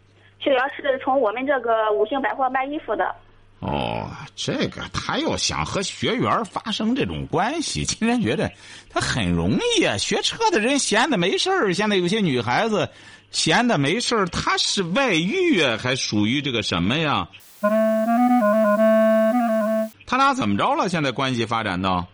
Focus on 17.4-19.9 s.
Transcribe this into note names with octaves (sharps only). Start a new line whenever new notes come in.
G#3
A3
A#3
B3
B3
G#3
A3
G#3
A3
B3
A#3
A3
G#3
A3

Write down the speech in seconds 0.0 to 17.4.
学员是从我们这个五星百货卖衣服的。哦，这个他要想和学员儿发生这种关系，竟然觉得他很容易啊。学车的人闲的没事儿，现在有些女孩子闲的没事儿，他是外遇啊，还属于这个什么呀？